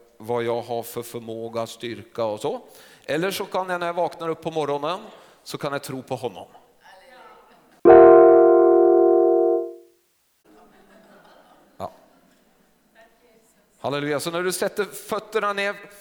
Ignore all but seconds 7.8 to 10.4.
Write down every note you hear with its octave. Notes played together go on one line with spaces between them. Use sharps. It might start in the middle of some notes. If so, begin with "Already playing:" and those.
F4 G4 A#4 E5 F#5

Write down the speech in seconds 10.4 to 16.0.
Ja. Halleluja, så när du sätter fötterna ner